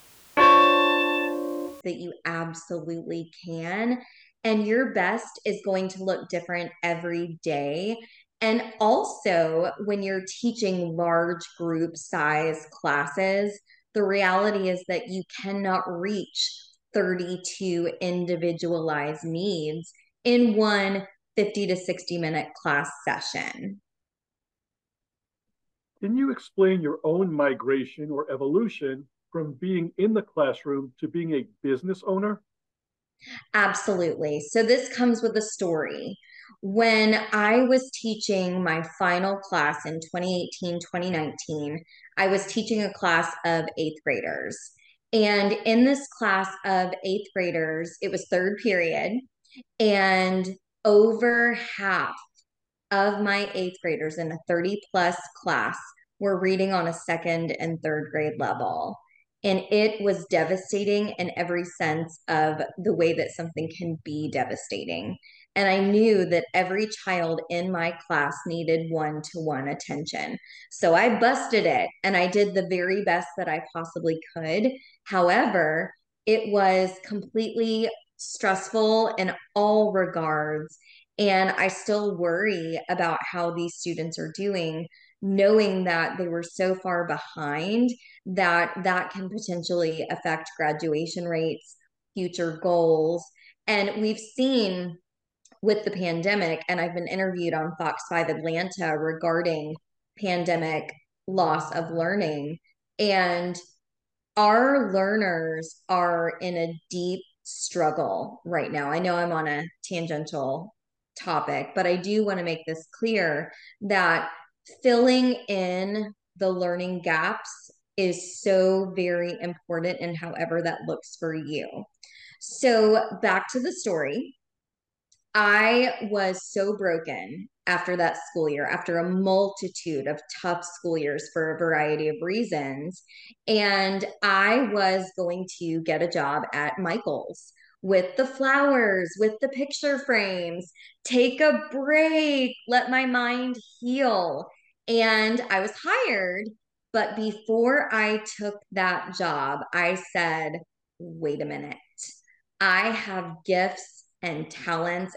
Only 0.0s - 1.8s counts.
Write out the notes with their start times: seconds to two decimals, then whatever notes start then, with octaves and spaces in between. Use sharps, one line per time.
0.37 D4 F4 C5 C#5 A5